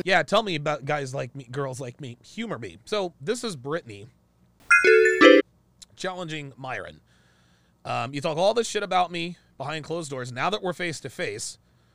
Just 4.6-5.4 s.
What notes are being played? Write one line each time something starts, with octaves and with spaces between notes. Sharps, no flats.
F6 F#6 G#6 C7 D#7
F#4 A4
A6
D4 E4 G4 G#4 B4 C5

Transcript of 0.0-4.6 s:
Yeah, tell me about guys like me, girls like me. Humor me. So this is Brittany